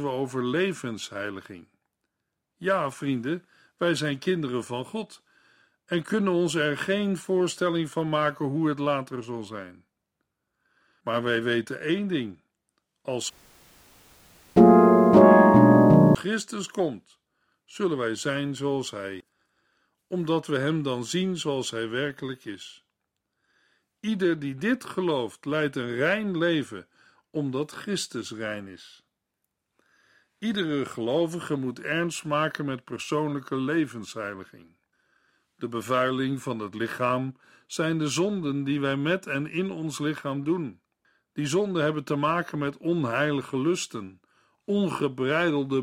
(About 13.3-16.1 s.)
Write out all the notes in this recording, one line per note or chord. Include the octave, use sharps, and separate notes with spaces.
F#3 A3 A#3 F4 G#4
G#3 D#4 F#4 G#4 C#5
B2 G#3 D4
D#3 F#3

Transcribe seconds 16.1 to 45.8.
Christus komt, zullen wij zijn zoals Hij, omdat we Hem dan zien zoals Hij werkelijk is. Ieder die dit gelooft, leidt een rein leven, omdat Christus rein is. Iedere gelovige moet ernst maken met persoonlijke levensheiliging. De bevuiling van het lichaam zijn de zonden die wij met en in ons lichaam doen. Die zonden hebben te maken met onheilige lusten, ongebreidelde